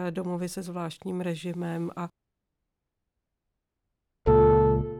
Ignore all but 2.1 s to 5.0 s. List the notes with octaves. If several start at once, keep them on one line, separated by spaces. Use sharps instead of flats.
C#2 A#2 A4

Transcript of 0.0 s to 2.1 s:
a domovy se zvláštním režimem a